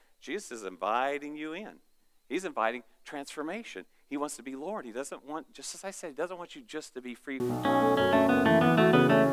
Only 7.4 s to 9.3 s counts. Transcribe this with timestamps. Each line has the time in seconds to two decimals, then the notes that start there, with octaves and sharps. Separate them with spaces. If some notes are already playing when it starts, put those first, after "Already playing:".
Already playing: B2
7.49 B1
7.65 B1 C#4
7.81 A3
7.97 F#2 C#4
8.13 A3 C#4
8.29 F#1 B3
8.46 E3 A3
8.61 E3 B3
8.78 A3 F#4
8.93 C#3 B3
9.09 A3 C#4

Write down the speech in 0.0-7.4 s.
Jesus is inviting you in. He's inviting transformation. He wants to be Lord. He doesn't want, just as I said, he doesn't want you just to be free